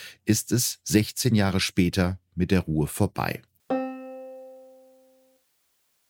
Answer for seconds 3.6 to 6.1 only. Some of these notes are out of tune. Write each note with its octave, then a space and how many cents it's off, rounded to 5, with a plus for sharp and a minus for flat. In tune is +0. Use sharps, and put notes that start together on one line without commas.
C4 -5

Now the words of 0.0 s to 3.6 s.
ist es 16 Jahre später mit der Ruhe vorbei.